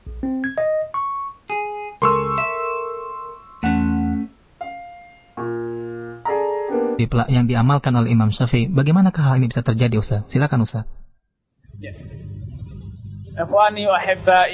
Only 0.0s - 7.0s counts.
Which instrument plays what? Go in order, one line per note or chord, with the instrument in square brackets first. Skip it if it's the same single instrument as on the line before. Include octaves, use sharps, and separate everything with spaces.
[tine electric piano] A#1
C4
G#6
D#5
C#6
[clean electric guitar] G#4
[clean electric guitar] C#2 G#3 [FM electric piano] A4 A#4 [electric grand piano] C6 C#6 E6
[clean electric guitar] E5
[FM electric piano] E2 F#5 [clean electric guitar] A3 C#4
[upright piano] F5
A#2
G#4 A4 D5 A#5
A#3 B3 D4 G4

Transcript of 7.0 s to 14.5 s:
dipela, yang diamalkan oleh Imam Syafi'i. Bagaimanakah hal ini bisa terjadi Ustaz? Silakan Ustaz. Ya. Ikhwani wa